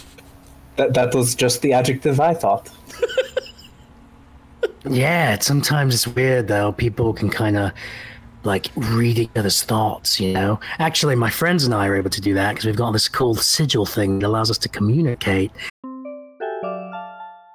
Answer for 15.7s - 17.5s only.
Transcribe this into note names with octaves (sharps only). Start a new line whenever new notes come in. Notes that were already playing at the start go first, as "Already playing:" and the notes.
C4
D5
F#4 G4 A4 E5 G5 G#5
F#3 D5 E5 F5 D6 E7
F5 A5 F6
A5